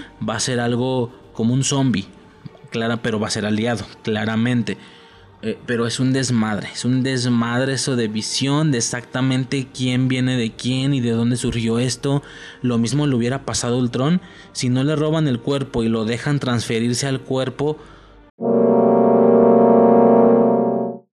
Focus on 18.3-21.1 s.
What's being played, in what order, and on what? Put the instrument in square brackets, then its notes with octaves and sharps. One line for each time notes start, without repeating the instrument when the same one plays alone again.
[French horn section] C3 F#3 G3 A3 A#3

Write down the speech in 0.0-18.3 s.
va a ser algo como un zombie, clara, pero va a ser aliado, claramente. Eh, pero es un desmadre, es un desmadre eso de visión, de exactamente quién viene de quién y de dónde surgió esto. Lo mismo le hubiera pasado a Ultron si no le roban el cuerpo y lo dejan transferirse al cuerpo.